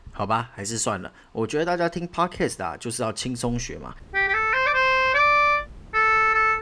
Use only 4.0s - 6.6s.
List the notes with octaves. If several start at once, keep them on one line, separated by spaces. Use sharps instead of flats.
G4
G4
A4
C5
D5
C5
D5
A4
A4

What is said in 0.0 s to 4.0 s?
好吧，还是算了。我觉得大家听 podcast 啊，就是要轻松学嘛。